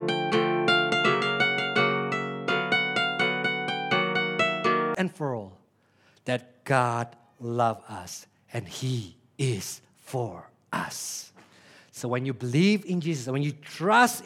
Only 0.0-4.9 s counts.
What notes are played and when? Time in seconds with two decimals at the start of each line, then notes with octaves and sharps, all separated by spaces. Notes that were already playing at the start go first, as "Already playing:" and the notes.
Already playing: D3 F3 A3
0.08 G5
0.32 D3 F3 A3 G5
0.68 F5
0.92 F5
1.04 C#3 F#3 A#3 E5
1.22 F5
1.40 F#5
1.58 F5
1.76 C#3 F#3 A#3 F#5
2.12 E5
2.48 D3 F#3 B3 F5
2.72 F#5
2.96 F5
3.19 D3 F#3 B3 F#5
3.44 F#5
3.68 G5
3.91 D#3 F#3 A#3 F#5
4.15 F#5
4.39 E5
4.64 D#3 F#3 A#3